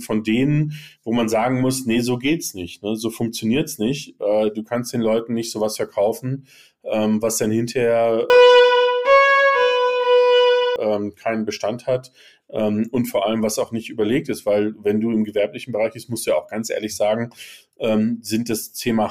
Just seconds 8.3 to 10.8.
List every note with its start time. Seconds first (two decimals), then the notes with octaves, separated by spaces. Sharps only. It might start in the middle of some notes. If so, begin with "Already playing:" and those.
Already playing: B4
9.06 C#5
9.54 B4
10.02 B4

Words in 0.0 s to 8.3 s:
von denen, wo man sagen muss, nee, so geht's nicht, ne? so funktioniert's nicht. Äh, du kannst den Leuten nicht sowas verkaufen, ähm, was dann hinterher